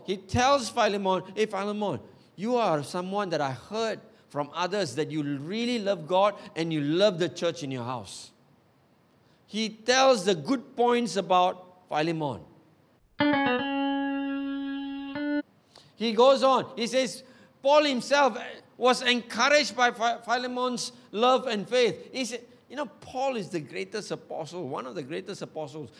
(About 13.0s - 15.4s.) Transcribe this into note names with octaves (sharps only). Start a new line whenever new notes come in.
D4
C#4
B3
C#4
D4